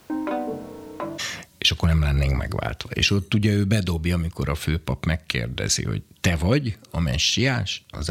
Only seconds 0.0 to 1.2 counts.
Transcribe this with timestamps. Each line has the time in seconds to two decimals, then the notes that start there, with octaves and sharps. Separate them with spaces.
0.10 C4 D#4
0.27 G3 B3
0.47 F#1 A3
1.00 G1 E3 D5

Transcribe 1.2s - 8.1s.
És akkor nem lennénk megváltva. És ott ugye ő bedobja, amikor a főpap megkérdezi, hogy te vagy a messiás, az